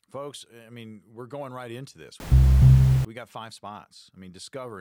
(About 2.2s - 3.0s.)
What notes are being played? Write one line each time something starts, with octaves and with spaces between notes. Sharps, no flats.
C2
C3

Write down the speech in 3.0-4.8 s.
We got five spots. I mean, discover,